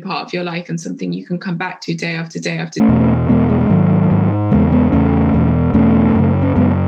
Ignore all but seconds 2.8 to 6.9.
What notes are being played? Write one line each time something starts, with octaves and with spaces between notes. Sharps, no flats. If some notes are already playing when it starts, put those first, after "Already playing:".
Already playing: A3 C#4
E2 B2
E2 B2 G#3 B3
E3 G#3
G#3
G#2 D#3 F#3
G#2
E2 C#3 G#3 B3
G#3 B3
E2 C#3 A3 C#4
E2 B2
E2 B2 A3 C#4
F#2 C#3
C#4
F#2 C#3 G#3 B3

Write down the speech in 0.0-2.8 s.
part of your life and something you can come back to day after day after